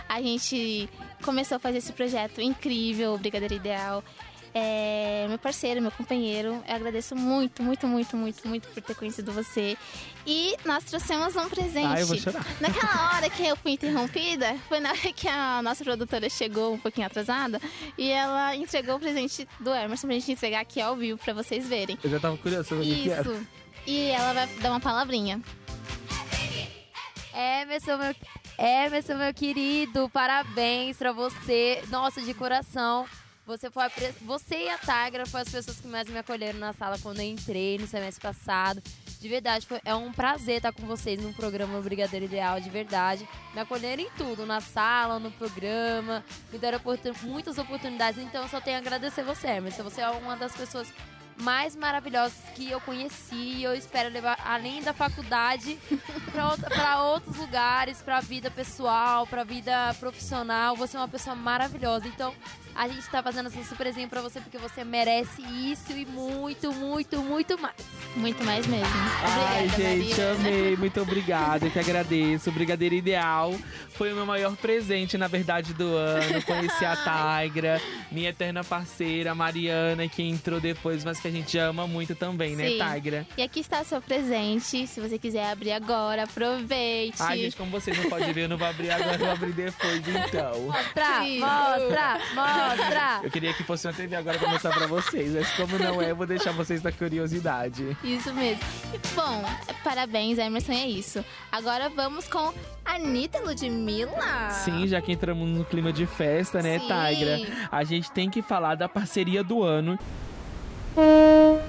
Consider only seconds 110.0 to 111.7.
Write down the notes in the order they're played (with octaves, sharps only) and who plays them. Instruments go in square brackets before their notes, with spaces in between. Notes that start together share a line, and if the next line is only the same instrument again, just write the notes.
[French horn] D#4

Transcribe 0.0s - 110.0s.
A gente começou a fazer esse projeto incrível, Brigadeiro Ideal. É, meu parceiro, meu companheiro, eu agradeço muito, muito, muito, muito, muito por ter conhecido você. E nós trouxemos um presente. Ai, eu vou chorar. Naquela hora que eu fui interrompida, foi na hora que a nossa produtora chegou um pouquinho atrasada e ela entregou o presente do Emerson pra gente entregar aqui ao vivo pra vocês verem. Eu já tava curioso sobre o que era. Isso. E ela vai dar uma palavrinha. Emerson, meu, Emerson, meu querido, parabéns pra você. Nossa, de coração. Você foi pre- você e a Tigra foram as pessoas que mais me acolheram na sala quando eu entrei no semestre passado. De verdade, foi, é um prazer estar com vocês no programa Brigadeiro Ideal, de verdade. Me acolheram em tudo, na sala, no programa, me deram oportun- muitas oportunidades. Então, eu só tenho a agradecer você, Emerson. Você é uma das pessoas mais maravilhosas que eu conheci e eu espero levar além da faculdade para outros lugares, para vida pessoal, para vida profissional. Você é uma pessoa maravilhosa. Então, a gente tá fazendo essa surpresinha para você porque você merece isso e muito, muito, muito mais. Muito mais mesmo. Ai, Obrigada, gente, Maria. amei. Muito obrigado. Eu que agradeço. O Brigadeiro Ideal foi o meu maior presente, na verdade, do ano. Conheci a Tigra. minha eterna parceira, Mariana, que entrou depois, mas que a gente ama muito também, né, Sim. Tigra? E aqui está seu presente. Se você quiser abrir agora, aproveite. Ai, gente, como vocês não podem ver, eu não vou abrir agora, eu vou abrir depois, então. Mostra, Isso. mostra, mostra. Eu queria que fosse uma TV agora pra mostrar pra vocês, mas como não é, eu vou deixar vocês na curiosidade. Isso mesmo. Bom, parabéns, Emerson, é isso. Agora vamos com Anitta Ludmilla. Sim, já que entramos no clima de festa, né, Sim. Tigra? A gente tem que falar da parceria do ano,